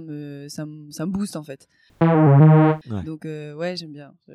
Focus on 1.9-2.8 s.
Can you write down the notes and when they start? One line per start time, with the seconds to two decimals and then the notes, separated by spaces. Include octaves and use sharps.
2.01 E3
2.15 D#3
2.27 C#3
2.40 D#3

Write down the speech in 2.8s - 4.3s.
Donc ouais j'aime bien,